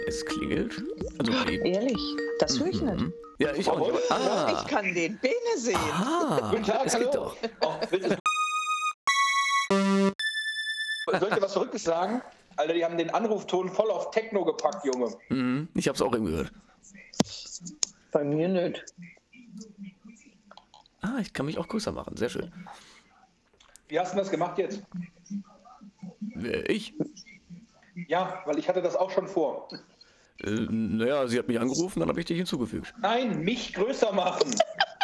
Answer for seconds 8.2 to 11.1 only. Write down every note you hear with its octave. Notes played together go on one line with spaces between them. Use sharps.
D#6
C#6 B6
G3
A6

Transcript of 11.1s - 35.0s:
ich dir was Verrücktes sagen? Alter, die haben den Anrufton voll auf Techno gepackt, Junge. Mhm, ich hab's auch eben gehört. Bei mir nicht. Ah, ich kann mich auch größer machen. Sehr schön. Wie hast du das gemacht jetzt? Äh, Ich? Ja, weil ich hatte das auch schon vor. Äh, naja, sie hat mich angerufen, dann habe ich dich hinzugefügt. Nein, mich größer machen.